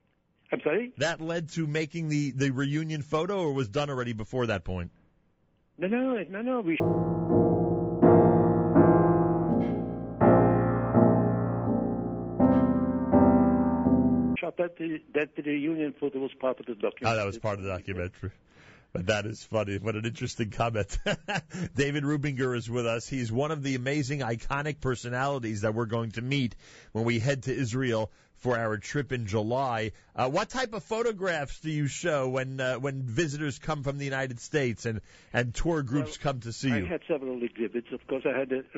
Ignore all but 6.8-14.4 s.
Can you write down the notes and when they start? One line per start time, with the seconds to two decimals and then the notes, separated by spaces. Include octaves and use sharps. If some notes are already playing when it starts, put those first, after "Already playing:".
Already playing: A#1 G#2 E3 A#3 F4
7.29 A#1 G#2 E3 A#3 F4
8.02 A#1 G#2 E3 A#3 F4
8.74 A#1 G#2 E3 A#3 F4
9.48 A#1 A#2 G#3 C4
10.21 A#1 A#2 G#3 C4
10.94 A#1 A#2 G#3 C4
11.66 A#1 A#2 G#3 C4
12.39 E2 C3 G3 C4
13.12 E2 C3 G3 C4
13.85 E2 C3 G3 C4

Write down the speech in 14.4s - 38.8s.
shot that. That the reunion photo was part of the documentary. Oh, that was part of the documentary. But that is funny. What an interesting comment. David Rubinger is with us. He's one of the amazing, iconic personalities that we're going to meet when we head to Israel for our trip in July. Uh, what type of photographs do you show when uh, when visitors come from the United States and and tour groups Well, come to see I you? I had several exhibits. Of course, I had a